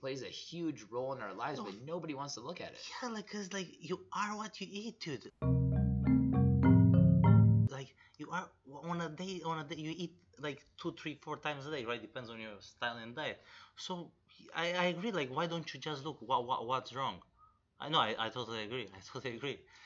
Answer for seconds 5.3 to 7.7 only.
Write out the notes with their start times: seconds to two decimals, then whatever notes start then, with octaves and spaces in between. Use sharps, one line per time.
5.42 D2 C3 F3 C4
5.72 D2 C3 G3
6.03 C3 E3 A3 C4
6.33 F2 C3 G3
6.63 A2 F3 C4
6.94 D2 D3 F3
7.24 A2 E3 A3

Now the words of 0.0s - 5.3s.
plays a huge role in our lives, but nobody wants to look at it. Yeah, like, cause like you are what you eat, dude.